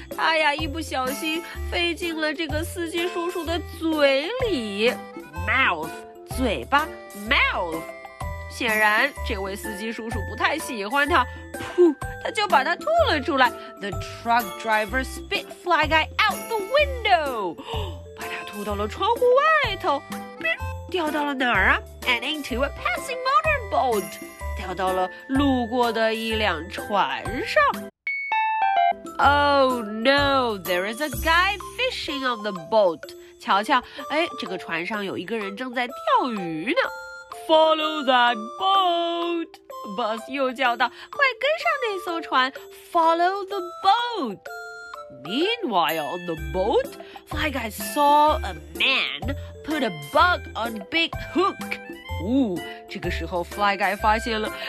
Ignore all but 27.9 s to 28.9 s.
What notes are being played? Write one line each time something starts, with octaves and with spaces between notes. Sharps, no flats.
C#7
A5
G5
F5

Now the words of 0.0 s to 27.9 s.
他呀一不小心飞进了这个司机叔叔的嘴里，mouth 嘴巴，mouth。显然，这位司机叔叔不太喜欢他，噗，他就把他吐了出来。The truck driver spit Fly Guy out the window，把他吐到了窗户外头，掉到了哪儿啊？And into a passing motorboat。掉到了路过的一辆船上。